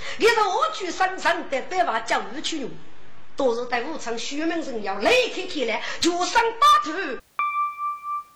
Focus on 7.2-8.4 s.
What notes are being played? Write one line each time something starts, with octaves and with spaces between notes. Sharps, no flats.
D6